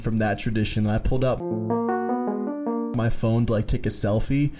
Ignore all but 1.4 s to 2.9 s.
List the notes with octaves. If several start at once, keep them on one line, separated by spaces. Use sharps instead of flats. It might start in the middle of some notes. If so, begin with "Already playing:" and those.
Already playing: F3
A2
A#3
F#4
B3
G#3
D4
A#3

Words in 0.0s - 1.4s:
from that tradition and I pulled out